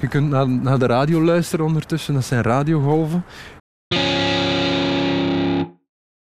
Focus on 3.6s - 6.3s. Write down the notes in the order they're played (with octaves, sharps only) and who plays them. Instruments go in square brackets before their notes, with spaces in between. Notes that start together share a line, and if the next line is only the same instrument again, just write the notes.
[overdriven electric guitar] F3 C#4